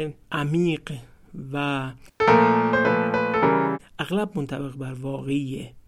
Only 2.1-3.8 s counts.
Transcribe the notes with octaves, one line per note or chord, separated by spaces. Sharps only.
A4
A#2 F3 A3 A#4
C5
A#2 F3 A3 B4
B4
A4
C#3 E3 G3 A#4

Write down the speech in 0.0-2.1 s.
عمیق و